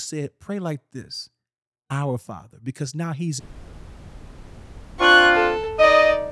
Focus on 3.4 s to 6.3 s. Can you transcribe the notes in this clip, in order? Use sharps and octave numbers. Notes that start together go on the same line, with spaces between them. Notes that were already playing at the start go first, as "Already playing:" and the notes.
C4 D4 F4 C#6 F#6
A4
D#4 D5 D#5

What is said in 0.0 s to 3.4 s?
said, pray like this, our Father, because now he's